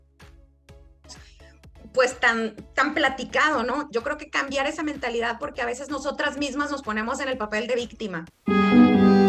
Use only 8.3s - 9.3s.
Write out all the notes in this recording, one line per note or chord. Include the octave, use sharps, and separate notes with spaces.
G3 G#4
B3 D#4
G3 G4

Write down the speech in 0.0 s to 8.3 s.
pues tan, tan platicado, ¿no? Yo creo que cambiar esa mentalidad porque a veces nosotras mismas nos ponemos en el papel de víctima.